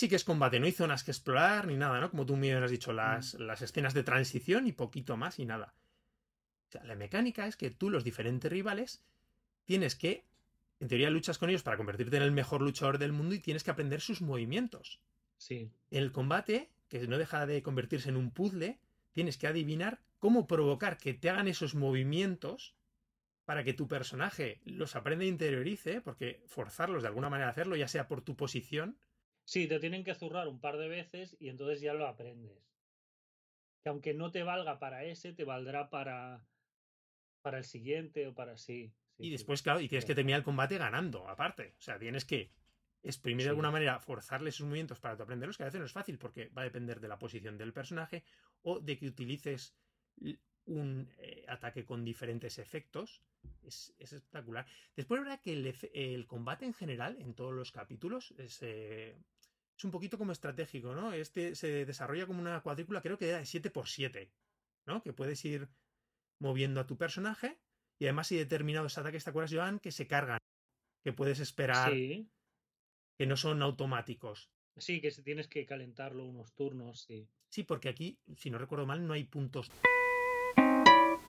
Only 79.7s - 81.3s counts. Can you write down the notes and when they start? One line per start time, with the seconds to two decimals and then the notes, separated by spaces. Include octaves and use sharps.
79.85 B4
80.58 C4 C#4 D#4
80.86 E4 C#5 D5 B5